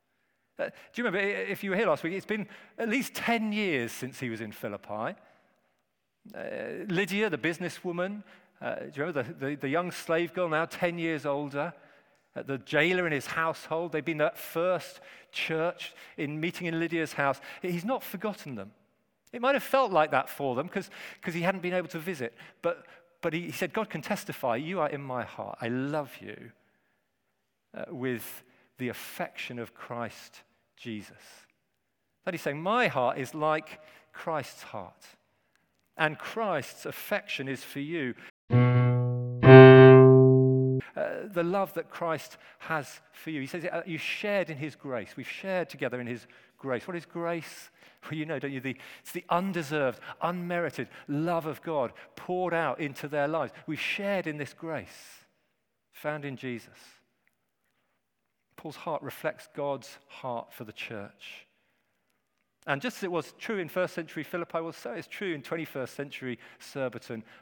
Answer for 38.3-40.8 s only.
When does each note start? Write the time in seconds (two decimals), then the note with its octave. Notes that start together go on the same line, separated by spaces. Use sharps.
38.51 B2
39.44 C3